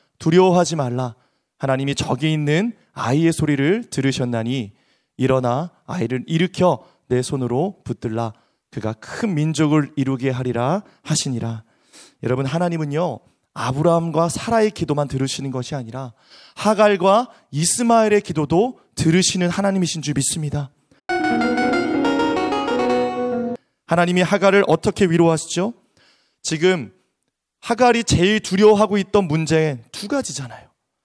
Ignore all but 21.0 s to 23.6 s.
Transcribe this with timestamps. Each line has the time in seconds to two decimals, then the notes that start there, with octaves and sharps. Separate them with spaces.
21.09 F4 F#5
21.19 D#4
21.25 F#5
21.30 A#3
21.41 B3 F5
21.51 B3
21.57 C#4 F#5
21.73 F4 F5
21.84 D#4
21.94 C#4
22.05 C#4 A#4
22.20 D#4 A#4
22.36 D#4 F#4
22.47 C#4
22.52 G#4
22.68 B3 A#4
22.79 F#4
22.84 B3
22.90 F#4
23.16 B3
23.32 A#3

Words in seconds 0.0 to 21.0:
두려워하지 말라. 하나님이 저기 있는 아이의 소리를 들으셨나니 일어나 아이를 일으켜 내 손으로 붙들라. 그가 큰 민족을 이루게 하리라 하시니라. 여러분 하나님은요 아브라함과 사라의 기도만 들으시는 것이 아니라 하갈과 이스마엘의 기도도 들으시는 하나님이신 줄 믿습니다.